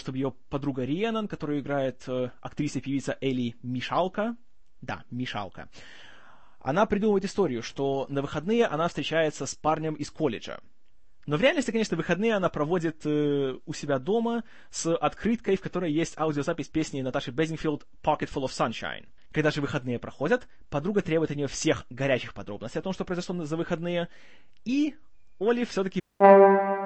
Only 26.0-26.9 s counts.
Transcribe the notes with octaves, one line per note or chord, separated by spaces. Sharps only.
G3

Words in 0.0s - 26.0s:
чтобы ее подруга Риенан, которую играет э, актриса-певица Элли Мишалка, да, Мишалка, она придумывает историю, что на выходные она встречается с парнем из колледжа. Но в реальности, конечно, выходные она проводит э, у себя дома с открыткой, в которой есть аудиозапись песни Наташи Безингфилд «Pocket Full of Sunshine». Когда же выходные проходят, подруга требует от нее всех горячих подробностей о том, что произошло за выходные, и Оли все-таки